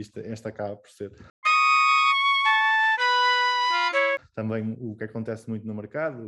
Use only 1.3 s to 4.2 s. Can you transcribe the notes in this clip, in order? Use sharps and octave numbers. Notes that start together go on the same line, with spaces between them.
C#6 D#6
A5
B4 B5
F4
E4 C#5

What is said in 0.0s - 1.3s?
isto, esta acaba por ser